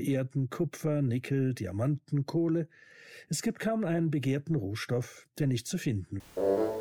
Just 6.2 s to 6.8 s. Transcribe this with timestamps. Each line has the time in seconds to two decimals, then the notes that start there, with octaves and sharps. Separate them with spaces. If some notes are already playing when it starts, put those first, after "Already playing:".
6.37 F#2
6.41 G2
6.56 A2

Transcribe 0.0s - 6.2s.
Erden, Kupfer, Nickel, Diamanten, Kohle. Es gibt kaum einen begehrten Rohstoff, der nicht zu finden